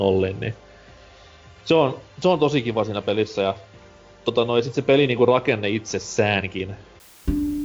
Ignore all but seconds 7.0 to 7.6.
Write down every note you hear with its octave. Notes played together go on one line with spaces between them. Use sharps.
D4